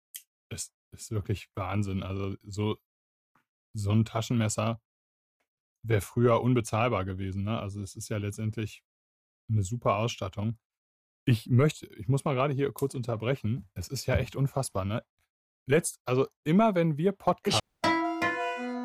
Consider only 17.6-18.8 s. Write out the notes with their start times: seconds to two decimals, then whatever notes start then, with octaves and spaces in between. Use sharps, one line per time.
17.84 E4 F5
18.03 F5
18.21 F4 B4
18.39 F5
18.58 B3